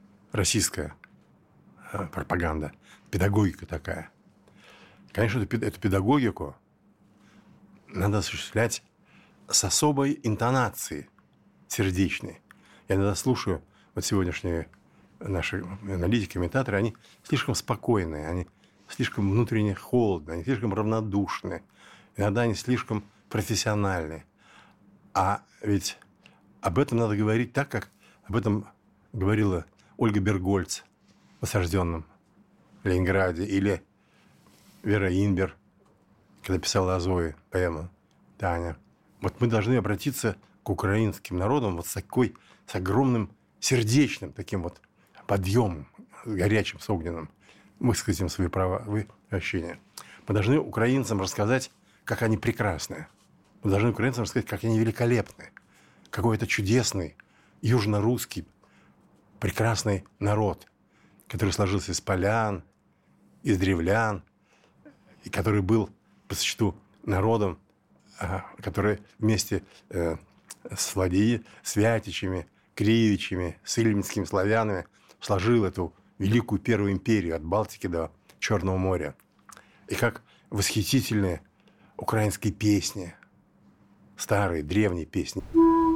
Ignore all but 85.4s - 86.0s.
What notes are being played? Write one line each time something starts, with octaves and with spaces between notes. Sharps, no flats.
E4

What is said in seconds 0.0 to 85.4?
российская э, пропаганда, педагогика такая. Конечно, эту, педагогику надо осуществлять с особой интонацией сердечной. Я иногда слушаю вот сегодняшние наши аналитики, комментаторы, они слишком спокойные, они слишком внутренне холодные, они слишком равнодушны. Иногда они слишком профессиональные. А ведь об этом надо говорить так, как об этом говорила Ольга Бергольц в осажденном Ленинграде или Вера Инбер, когда писала о Зое поэму Таня. Вот мы должны обратиться к украинским народам вот с такой, с огромным сердечным таким вот подъемом, горячим, с огненным, высказать им свои права, вы ощущения. Мы должны украинцам рассказать, как они прекрасны. Мы должны украинцам рассказать, как они великолепны. Какой это чудесный, южно-русский, прекрасный народ, который сложился из полян, из древлян, и который был по существу народом, который вместе э, с Влади, с Вятичами, Кривичами, с ильминскими славянами сложил эту великую первую империю от Балтики до Черного моря. И как восхитительные украинские песни, старые, древние песни,